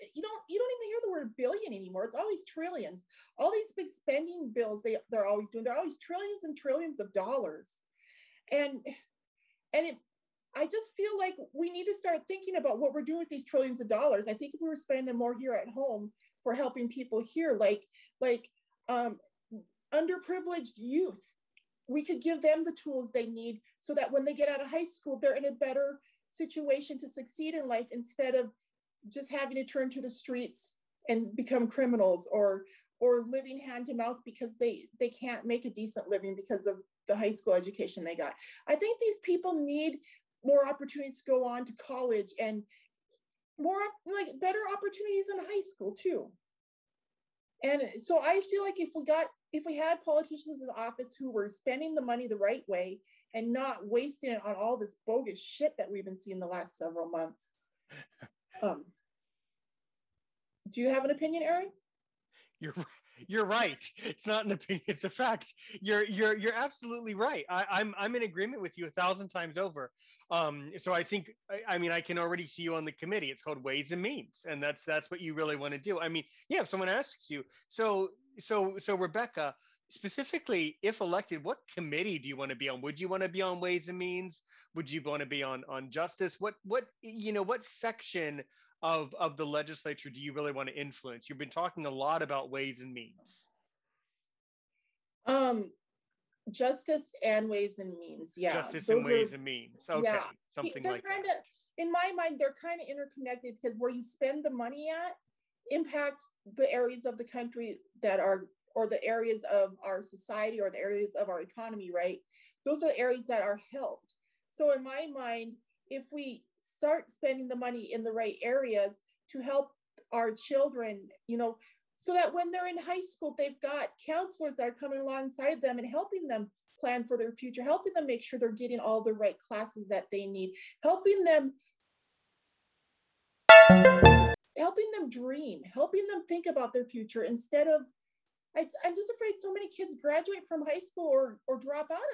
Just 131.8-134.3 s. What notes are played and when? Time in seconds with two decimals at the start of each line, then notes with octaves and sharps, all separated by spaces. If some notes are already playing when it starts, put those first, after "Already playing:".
133.49 E5 A5 C#6 F6
133.70 F#3
133.85 C5
134.02 D#2 A#2 A5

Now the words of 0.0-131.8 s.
You don't you don't even hear the word billion anymore. It's always trillions. All these big spending bills they, they're always doing, they're always trillions and trillions of dollars. And and it I just feel like we need to start thinking about what we're doing with these trillions of dollars. I think if we were spending them more here at home for helping people here, like like um, underprivileged youth, we could give them the tools they need so that when they get out of high school, they're in a better situation to succeed in life instead of just having to turn to the streets and become criminals or or living hand to mouth because they they can't make a decent living because of the high school education they got. I think these people need more opportunities to go on to college and more like better opportunities in high school too. And so I feel like if we got if we had politicians in office who were spending the money the right way and not wasting it on all this bogus shit that we've been seeing the last several months. Um, do you have an opinion, Aaron? You're you're right. It's not an opinion; it's a fact. You're you're you're absolutely right. I, am I'm, I'm in agreement with you a thousand times over. Um, so I think I, I, mean I can already see you on the committee. It's called Ways and Means, and that's that's what you really want to do. I mean, yeah. If someone asks you, so so so Rebecca, specifically, if elected, what committee do you want to be on? Would you want to be on Ways and Means? Would you want to be on on Justice? What what you know what section of of the legislature do you really want to influence? You've been talking a lot about Ways and Means. Um, Justice and Ways and Means, yeah. Justice Those and Ways are, and Means. Okay, yeah. something they're like kinda, that. In my mind, they're kind of interconnected because where you spend the money at impacts the areas of the country that are or the areas of our society or the areas of our economy, right? Those are the areas that are helped. So in my mind, if we start spending the money in the right areas to help our children, you know, so that when they're in high school, they've got counselors that are coming alongside them and helping them plan for their future, helping them make sure they're getting all the right classes that they need, helping them,